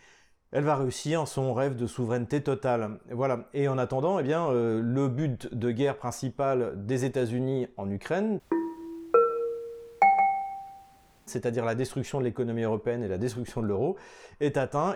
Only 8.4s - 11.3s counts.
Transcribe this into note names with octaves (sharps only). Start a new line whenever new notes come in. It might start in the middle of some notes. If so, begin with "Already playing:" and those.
E4
A#4
G5
G5